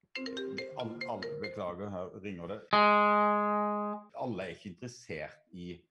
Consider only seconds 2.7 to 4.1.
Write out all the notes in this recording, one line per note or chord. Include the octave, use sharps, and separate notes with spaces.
G#3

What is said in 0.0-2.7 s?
Alle, alle, beklager, her ringer det.